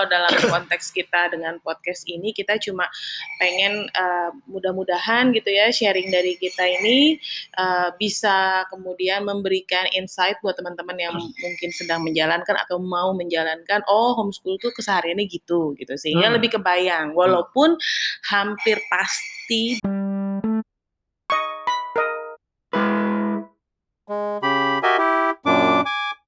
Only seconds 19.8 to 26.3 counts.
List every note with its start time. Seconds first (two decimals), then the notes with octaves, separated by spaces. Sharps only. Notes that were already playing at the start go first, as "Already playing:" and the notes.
19.84 G3
20.44 A3
21.30 D#5 C#6
21.67 B5
21.96 A#4 D#5
22.73 G#3 E4 B4
24.08 G#3
24.42 C#3 G4 B5
24.83 F#4 G4 A#4 D#5 E5 G#5
24.98 E4 G4
25.46 F#2 A#2 D4 D6
25.85 G#5 D6